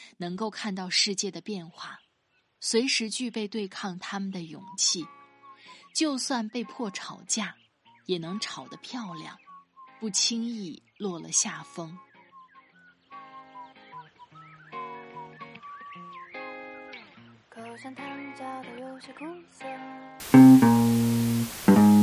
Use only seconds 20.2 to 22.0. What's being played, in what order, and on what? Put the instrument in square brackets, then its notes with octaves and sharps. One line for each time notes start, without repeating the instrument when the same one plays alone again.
[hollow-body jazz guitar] C3
A#2
G2
G#2